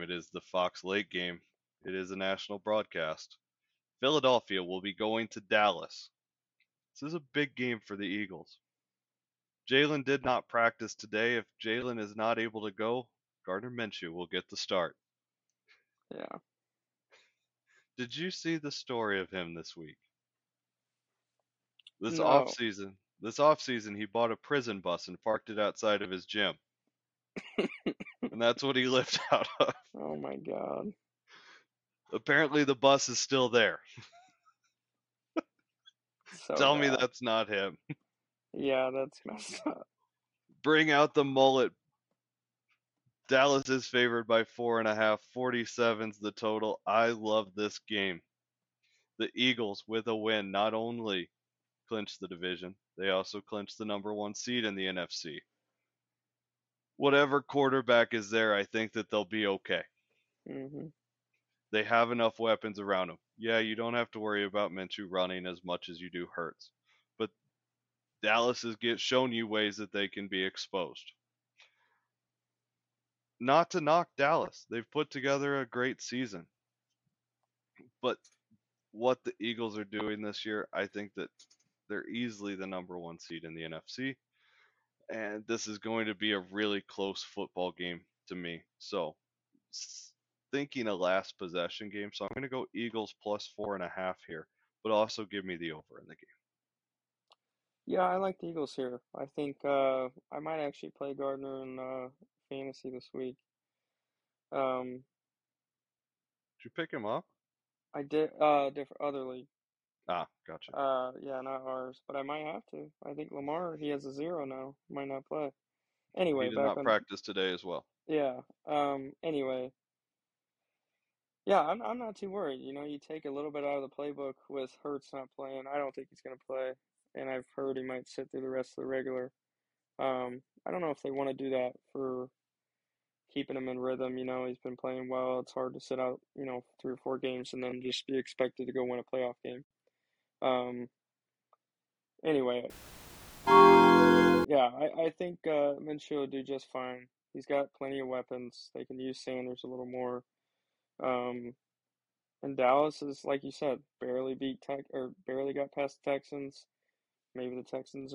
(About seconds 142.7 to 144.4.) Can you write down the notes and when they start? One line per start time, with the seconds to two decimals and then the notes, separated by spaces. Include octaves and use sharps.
143.47 F1 G4 F5 G#5 A#5 C6 C#6
143.93 B4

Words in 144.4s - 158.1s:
yeah, I I think uh, Minshew will do just fine. He's got plenty of weapons. They can use Sanders a little more. Um, and Dallas is, like you said, barely beat Tech or barely got past the Texans. Maybe the Texans